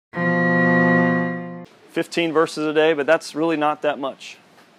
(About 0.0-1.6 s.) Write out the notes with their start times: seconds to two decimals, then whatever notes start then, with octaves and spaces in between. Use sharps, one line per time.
0.13 B2 F3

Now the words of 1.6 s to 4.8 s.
15 verses a day, but that's really not that much.